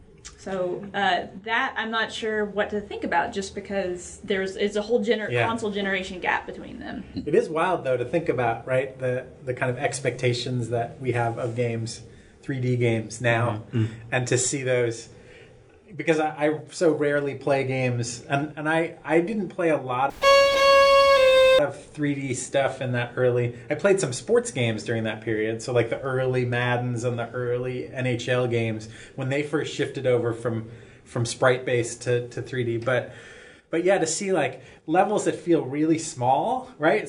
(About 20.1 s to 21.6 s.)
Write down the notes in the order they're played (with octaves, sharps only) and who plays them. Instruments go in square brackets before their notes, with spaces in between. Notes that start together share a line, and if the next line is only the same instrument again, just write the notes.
[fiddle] C#5
C#5
C5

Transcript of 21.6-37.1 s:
of 3D stuff in that early. I played some sports games during that period, so like the early Maddens and the early NHL games when they first shifted over from from sprite based to, to 3D. But but yeah, to see like levels that feel really small, right?